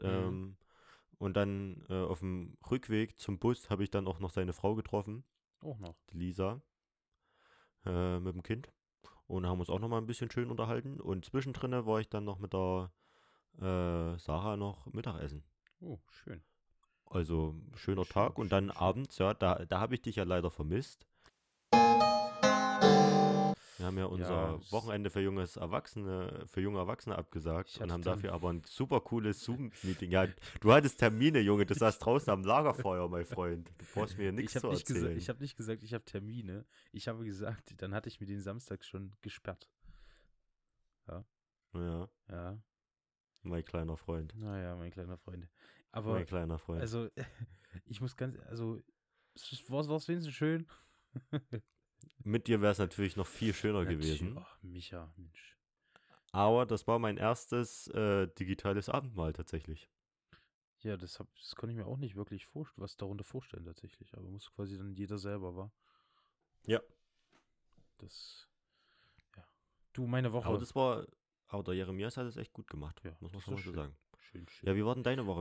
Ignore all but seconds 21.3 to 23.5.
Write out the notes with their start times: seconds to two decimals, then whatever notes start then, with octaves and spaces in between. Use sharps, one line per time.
21.73 A#2 G#5
22.00 D#5
22.43 G#3 C4
22.82 D#2 D3 G3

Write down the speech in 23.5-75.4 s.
Wir haben ja unser es- Wochenende für junges Erwachsene, für junge Erwachsene abgesagt und haben dafür aber ein super cooles Zoom-Meeting. Ja, du hattest Termine, Junge, du saßt draußen am Lagerfeuer, mein Freund. Du brauchst mir nichts ich zu habe nicht, erzählen. ich hab nicht gesagt, ich habe Termine. Ich habe gesagt, dann hatte ich mir den Samstag schon gesperrt. ja, Ja, mein kleiner Freund. naja, mein kleiner Freund. Aber, mein kleiner Freund. also, ich muss ganz, also, war es wenigstens schön? Mit dir wäre es natürlich noch viel schöner gewesen. Ach, Micha, Mensch. Aber das war mein erstes äh, digitales Abendmahl tatsächlich. Ja, das, hab, das konnte ich mir auch nicht wirklich vorstellen, was darunter vorstellen tatsächlich. Aber muss quasi dann jeder selber, war. Ja. Das, ja. Du, meine Woche. Aber das war, aber der Jeremias hat es echt gut gemacht, Ja, muss man schon mal so schön. sagen. schön, schön. Ja, wie war denn deine Woche?